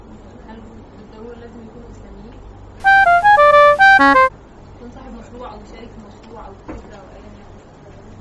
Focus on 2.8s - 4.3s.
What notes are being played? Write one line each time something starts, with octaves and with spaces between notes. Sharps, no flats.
G5
F5
G#5
D5
D5
G5
C#4
C5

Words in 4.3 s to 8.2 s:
يكون صاحب مشروع أو في مشروع أو فكره أو ايا